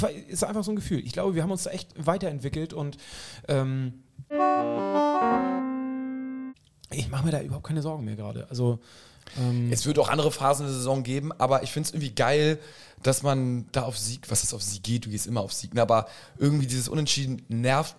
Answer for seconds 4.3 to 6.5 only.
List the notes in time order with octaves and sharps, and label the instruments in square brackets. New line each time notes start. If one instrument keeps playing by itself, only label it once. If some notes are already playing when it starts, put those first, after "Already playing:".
Already playing: [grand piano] D4
[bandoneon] F#4
A#2
G3
D4
F#4
[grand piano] A#3
[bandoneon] F#3 [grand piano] C4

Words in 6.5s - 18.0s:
ich mache mir da überhaupt keine Sorgen mehr gerade. Also ähm, Es wird auch andere Phasen der Saison geben, aber ich finde es irgendwie geil, dass man da auf Sieg, was ist auf Sieg geht, du gehst immer auf Sieg, ne? aber irgendwie dieses Unentschieden nervt